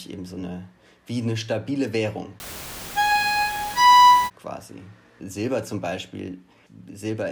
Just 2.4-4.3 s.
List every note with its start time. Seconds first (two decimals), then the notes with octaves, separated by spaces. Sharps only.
2.97 G#5
3.76 B5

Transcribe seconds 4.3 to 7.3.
quasi. Silber zum Beispiel, Silber